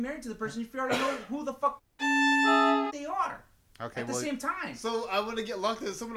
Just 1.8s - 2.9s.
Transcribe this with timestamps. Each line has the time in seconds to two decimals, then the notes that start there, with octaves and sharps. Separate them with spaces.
2.00 C#4 A5
2.45 G#4 E5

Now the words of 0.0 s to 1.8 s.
married to the person if you already know who the fuck